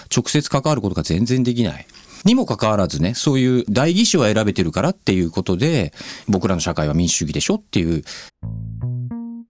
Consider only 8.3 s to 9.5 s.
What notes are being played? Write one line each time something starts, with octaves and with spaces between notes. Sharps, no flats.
A1
B2
A#3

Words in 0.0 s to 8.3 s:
直接関わることが全然できない。にもかかわらずね、そういう代議士は選べてるからっていうことで、僕らの社会は民主主義でしょっていう